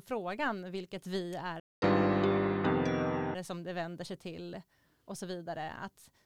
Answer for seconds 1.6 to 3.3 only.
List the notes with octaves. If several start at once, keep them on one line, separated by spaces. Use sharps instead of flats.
G#1 G#2 G3 D4 F4 B4
G4
F2 C3 D#3 B3 G4
D#5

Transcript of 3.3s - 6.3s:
det som det vänder sig till och så vidare. Att